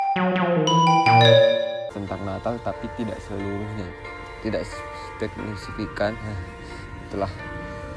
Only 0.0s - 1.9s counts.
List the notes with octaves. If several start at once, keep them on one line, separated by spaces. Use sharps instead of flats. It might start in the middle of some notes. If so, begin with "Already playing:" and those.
Already playing: G5
F#3
F#3
F3
D#3
E3 B5
G5
A#2 G5
D5
C#5